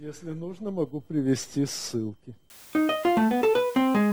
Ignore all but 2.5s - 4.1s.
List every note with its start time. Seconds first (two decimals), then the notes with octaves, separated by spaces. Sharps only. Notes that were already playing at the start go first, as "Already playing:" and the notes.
2.75 D#4
2.89 D#5
3.05 F4
3.17 A3
3.31 B3
3.43 A4
3.55 B4
3.76 C4
3.95 G#3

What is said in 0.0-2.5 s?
Если нужно, могу привести ссылки